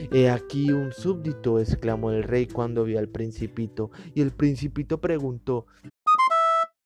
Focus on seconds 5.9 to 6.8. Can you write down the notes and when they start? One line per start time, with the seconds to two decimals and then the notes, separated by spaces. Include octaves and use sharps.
6.07 D#6
6.19 C6
6.30 E5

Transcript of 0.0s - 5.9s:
he aquí un súbdito, exclamó el rey cuando vio al principito. Y el principito preguntó,